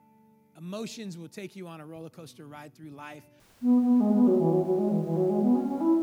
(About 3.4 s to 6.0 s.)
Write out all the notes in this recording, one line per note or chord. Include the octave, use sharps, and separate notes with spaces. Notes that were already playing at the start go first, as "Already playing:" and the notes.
B3
B3
G#3
B3
F#3
E3
F#3
F#3
G#3
E3
E3
F#3
G#3
B3
C#4
C#4
E4